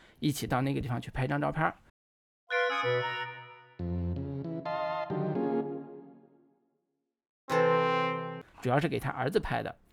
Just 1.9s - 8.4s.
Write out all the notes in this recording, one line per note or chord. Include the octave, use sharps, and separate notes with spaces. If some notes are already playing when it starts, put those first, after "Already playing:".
B4 F5 C6 F#6 A6 D7
C#4 G#5 D#6 E6 C#7
B2 B4
A#5
F2
C#3
E3
D#5 F5 A5 C6
D3 D#3 F#3 G4
A#3 C#4 F4 G#4
C3 E3 C4 A4